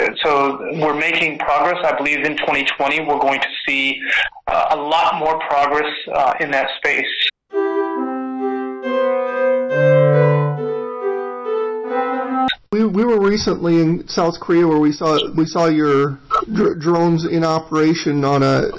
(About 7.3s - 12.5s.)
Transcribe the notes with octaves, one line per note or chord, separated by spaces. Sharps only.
E4 G4
C4
G4
B3 C5
C5
D3 C5
B4
B3 A4
G4
A4
B3
C4 B4
C4
B3
C4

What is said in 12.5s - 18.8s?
We, we were recently in South Korea where we saw we saw your dr- drones in operation on a,